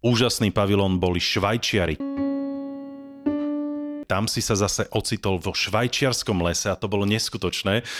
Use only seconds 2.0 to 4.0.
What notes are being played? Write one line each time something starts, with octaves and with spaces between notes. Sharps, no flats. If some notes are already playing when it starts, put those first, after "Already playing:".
Already playing: C#4
C#4
D4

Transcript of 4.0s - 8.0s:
Tam si sa zase ocitol vo švajčiarskom lese a to bolo neskutočné,